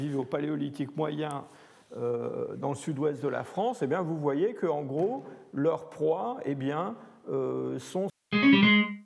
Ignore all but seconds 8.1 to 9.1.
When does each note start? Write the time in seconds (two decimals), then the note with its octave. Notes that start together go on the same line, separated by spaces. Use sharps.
8.33 G#3
8.43 C#4
8.53 G3
8.63 G#3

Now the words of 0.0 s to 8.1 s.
vivent au paléolithique moyen euh, dans le sud-ouest de la France, eh bien, vous voyez qu'en gros, leurs proies eh bien, euh, sont